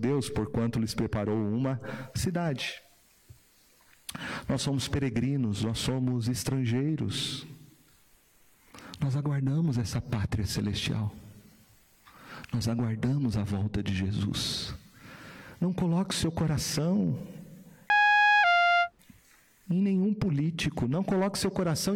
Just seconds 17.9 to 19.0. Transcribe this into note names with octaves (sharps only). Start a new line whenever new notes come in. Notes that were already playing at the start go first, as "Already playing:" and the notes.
Already playing: G#5
F5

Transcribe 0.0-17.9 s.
Deus, porquanto lhes preparou uma cidade. Nós somos peregrinos, nós somos estrangeiros. Nós aguardamos essa pátria celestial. Nós aguardamos a volta de Jesus. Não coloque seu coração